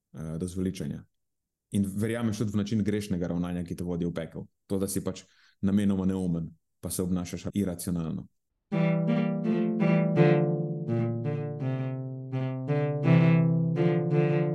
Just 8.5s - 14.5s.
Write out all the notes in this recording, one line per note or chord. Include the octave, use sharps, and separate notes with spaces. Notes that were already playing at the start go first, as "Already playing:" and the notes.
E3 G3
G3 A#3
F3 A3
E3 G3
D3 F3
A#2
D3
C3
C3
D3
C3 E3
D3 F3
D3 F3